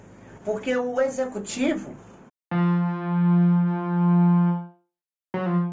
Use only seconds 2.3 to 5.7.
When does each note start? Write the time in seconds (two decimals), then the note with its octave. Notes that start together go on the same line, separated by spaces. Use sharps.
2.51 F3
5.34 F#3
5.46 F3